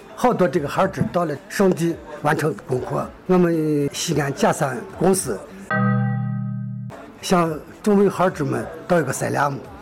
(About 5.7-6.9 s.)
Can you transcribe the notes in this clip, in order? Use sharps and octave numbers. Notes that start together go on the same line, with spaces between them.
B2 D#3 G3